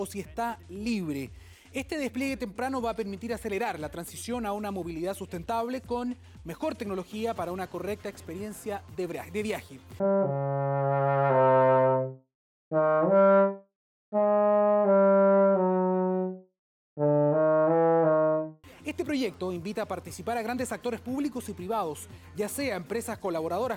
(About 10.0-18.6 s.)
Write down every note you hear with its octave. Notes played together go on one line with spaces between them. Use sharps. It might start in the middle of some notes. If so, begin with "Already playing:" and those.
Already playing: G3
C#3
C3
D#3
G3
G#3
G3
F#3
D3
D#3
E3
D#3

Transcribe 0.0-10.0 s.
si está libre. Este despliegue temprano va a permitir acelerar la transición a una movilidad sustentable con mejor tecnología para una correcta experiencia de viaje.